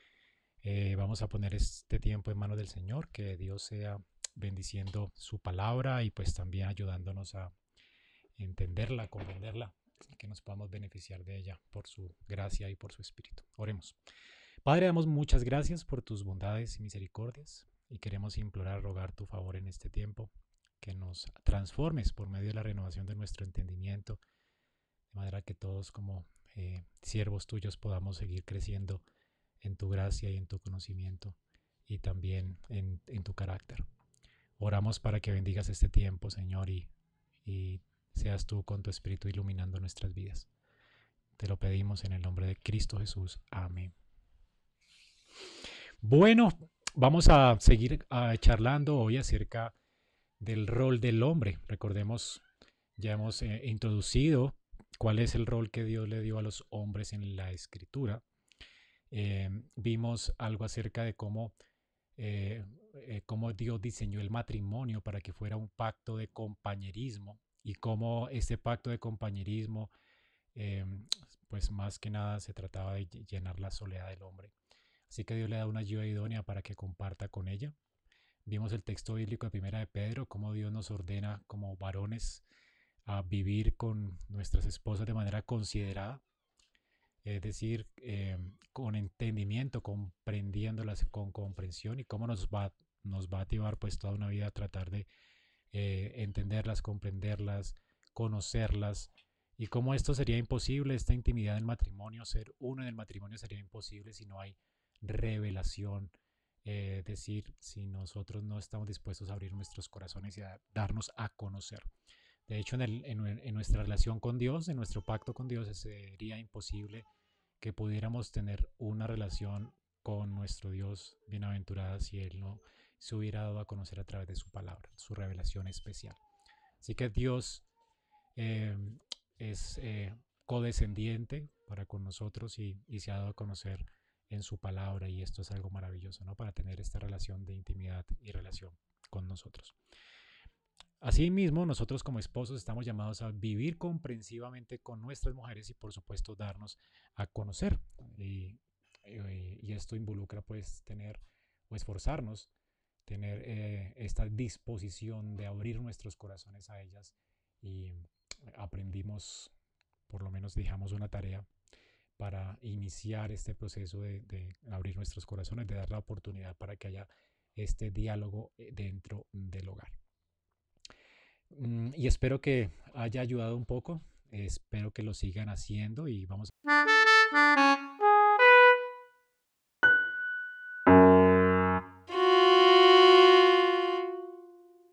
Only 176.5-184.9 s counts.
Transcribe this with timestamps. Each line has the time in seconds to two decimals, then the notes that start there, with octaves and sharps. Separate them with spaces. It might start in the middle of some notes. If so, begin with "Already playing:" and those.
176.67 D4
176.87 A4
177.05 A4
177.34 D4
177.56 C#4
178.01 G#4
178.39 B4
179.83 F#6
180.87 F#2
182.14 F4 F#4